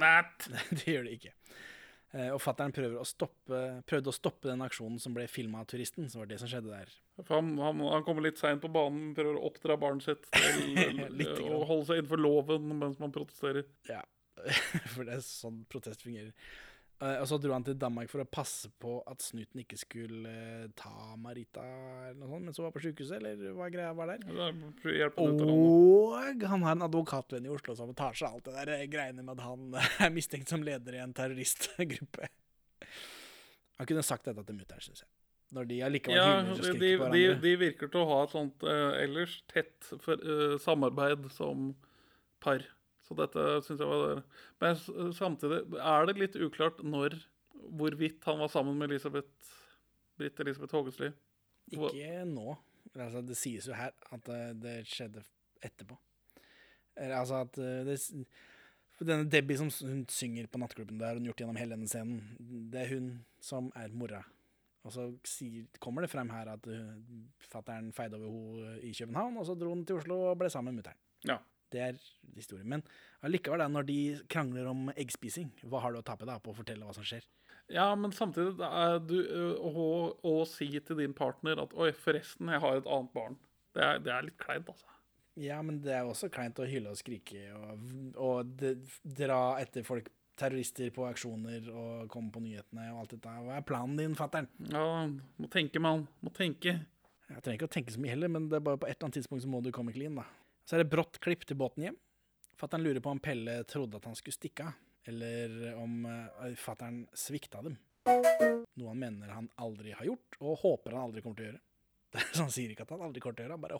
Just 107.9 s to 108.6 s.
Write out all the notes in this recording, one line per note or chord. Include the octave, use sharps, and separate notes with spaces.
B3 F#5
E5
A#3 D#5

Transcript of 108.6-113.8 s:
Noe han mener han aldri har gjort, og håper han aldri kommer til å gjøre. Det er sånn Han sier ikke at han aldri kommer til å gjøre, det, bare